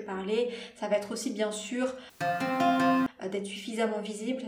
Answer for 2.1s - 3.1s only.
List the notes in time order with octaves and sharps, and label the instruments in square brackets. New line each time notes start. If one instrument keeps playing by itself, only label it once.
[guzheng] F3
C4
F4
F3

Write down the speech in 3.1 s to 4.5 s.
euh, d'être suffisamment visible.